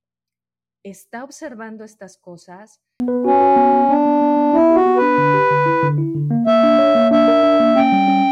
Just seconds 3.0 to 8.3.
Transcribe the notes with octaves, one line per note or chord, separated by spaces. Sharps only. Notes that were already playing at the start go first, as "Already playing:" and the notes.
Already playing: B3
B4
C#4 F#4
F#4
B3
B3
B3 D4
B3
B3
B3
B3 E4
G4
F#4
B3
D4 B4
D3
G4
D3
E4
D3
E4
D3
A#3
A#3 E5
D4
C#5
A#3
D4 E5
A#4
D4
A#3
C#4 G5
G3
C#4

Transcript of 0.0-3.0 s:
está observando estas cosas,